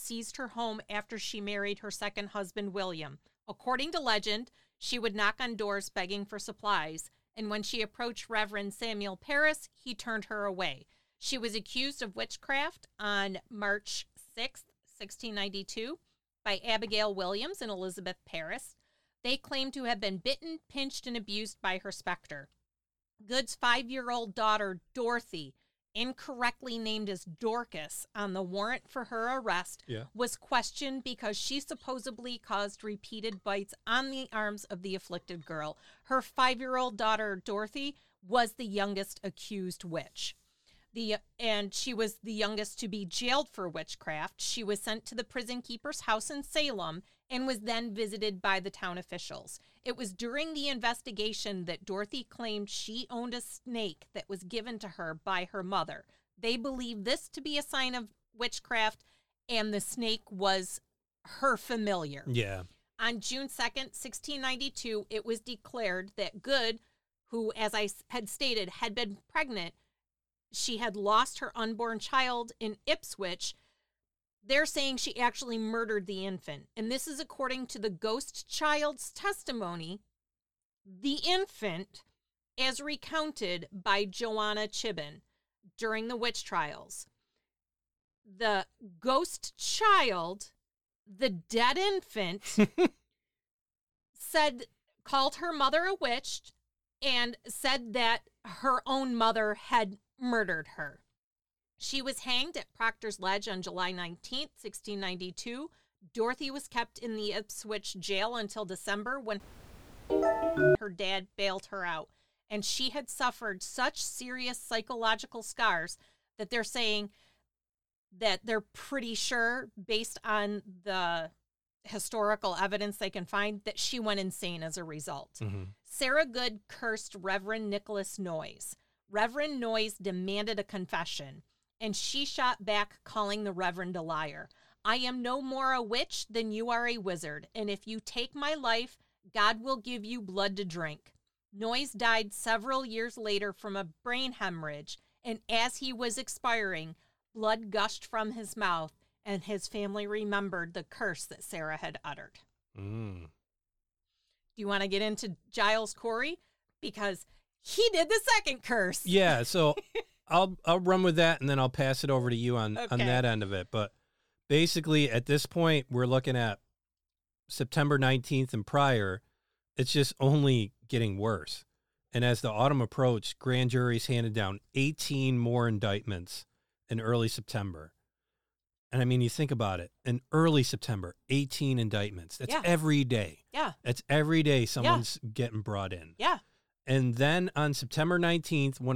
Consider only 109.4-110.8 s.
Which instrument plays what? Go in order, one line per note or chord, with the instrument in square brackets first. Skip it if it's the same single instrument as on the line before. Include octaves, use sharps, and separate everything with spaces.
[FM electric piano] D#4 G4 A#4
E5 A5
E4
[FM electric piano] D3 [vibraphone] F#4 D#5